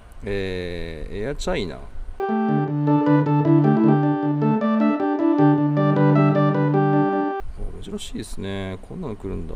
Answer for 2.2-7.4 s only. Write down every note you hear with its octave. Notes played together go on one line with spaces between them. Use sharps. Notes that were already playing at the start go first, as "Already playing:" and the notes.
Already playing: G4
A3
D3
D3
D4 A4
D3 B4
D3 A4
D3 E4
A3 G4
E4
D3 G4
D4
D3
A3 A4
A3 D5
D4 E5
D4 G4
D4 E4
D3 G4
D3
G3 D5
D3 B4
G3 E5
D3 D5
D3 B4
G3 G4
D4
D4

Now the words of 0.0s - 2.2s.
えー、エアチャイナ。